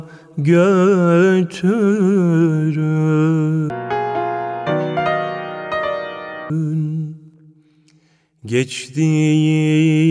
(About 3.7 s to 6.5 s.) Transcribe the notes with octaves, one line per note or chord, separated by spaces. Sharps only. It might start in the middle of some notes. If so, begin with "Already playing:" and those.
Already playing: B2 F#3 A#3 F4
G#4
F4
D#3 F#3 B3 D5
F5
D#5
D#5
D5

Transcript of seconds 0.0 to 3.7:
götürün